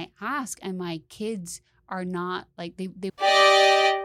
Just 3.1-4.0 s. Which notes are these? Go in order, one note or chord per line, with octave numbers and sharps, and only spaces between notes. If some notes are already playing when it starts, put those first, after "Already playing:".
G4 D5 D#5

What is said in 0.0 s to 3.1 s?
I ask and my kids are not like they, they